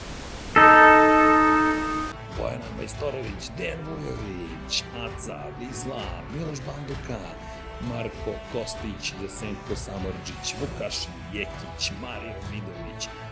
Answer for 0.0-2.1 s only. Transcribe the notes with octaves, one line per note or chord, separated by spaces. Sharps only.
D#4 A4